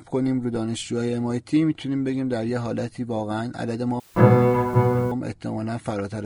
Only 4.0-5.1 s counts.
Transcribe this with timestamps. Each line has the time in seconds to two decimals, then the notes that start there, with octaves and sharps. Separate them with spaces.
4.15 B2
4.74 B2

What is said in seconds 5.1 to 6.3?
هم احتمالا فراتر